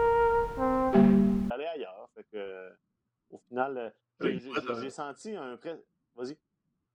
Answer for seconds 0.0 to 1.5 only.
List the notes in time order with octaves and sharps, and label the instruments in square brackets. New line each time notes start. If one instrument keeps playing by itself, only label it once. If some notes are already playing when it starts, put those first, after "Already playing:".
Already playing: [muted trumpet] A#4
C4
[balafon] D3 G3 A#3 G4